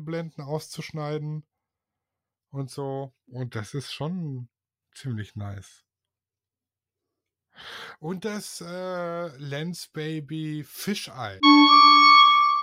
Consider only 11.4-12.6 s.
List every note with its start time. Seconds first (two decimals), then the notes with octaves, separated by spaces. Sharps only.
11.43 D4 C#6
11.69 D6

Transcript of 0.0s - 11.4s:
Blenden auszuschneiden und so. Und das ist schon ziemlich nice. Und das äh, Lens Baby Fisheye